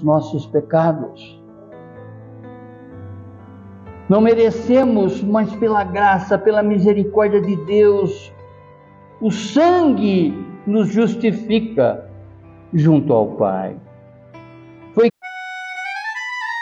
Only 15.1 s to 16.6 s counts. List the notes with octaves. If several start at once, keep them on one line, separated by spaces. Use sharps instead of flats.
F#5
F#5
G5
G#5
A5
B5
B5
A5
A#5